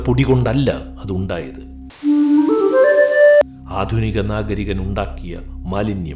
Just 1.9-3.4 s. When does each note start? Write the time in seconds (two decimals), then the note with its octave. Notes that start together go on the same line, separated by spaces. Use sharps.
2.04 D4
2.27 D4
2.38 D#4
2.49 A4
2.61 G4
2.72 C5
2.84 D5
2.95 D5
3.07 D5